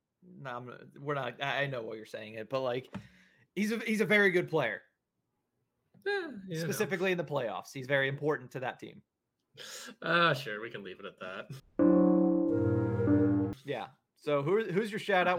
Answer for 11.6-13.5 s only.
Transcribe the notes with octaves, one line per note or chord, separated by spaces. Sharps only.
F#3 D4 E4 C5
G2 A#2 A#4
D4